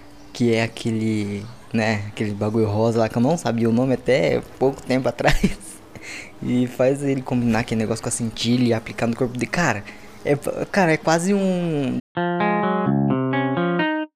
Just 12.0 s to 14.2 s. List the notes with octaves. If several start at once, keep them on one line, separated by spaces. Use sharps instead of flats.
F3
G#3
F#3
C#2
C3
C#4
F3
D#4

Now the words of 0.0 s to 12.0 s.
que é aquele, né? Aquele bagulho rosa lá que eu não sabia o nome até pouco tempo atrás. e faz ele combinar aquele negócio com a Cintila e aplicar no corpo dele. Cara, é, cara, é quase um.